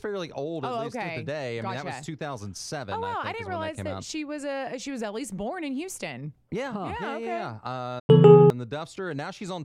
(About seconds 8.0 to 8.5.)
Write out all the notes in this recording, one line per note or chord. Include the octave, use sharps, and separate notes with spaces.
C#3 E3 B3 A4
G#4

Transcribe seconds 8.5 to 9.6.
and the Duffster, and now she's on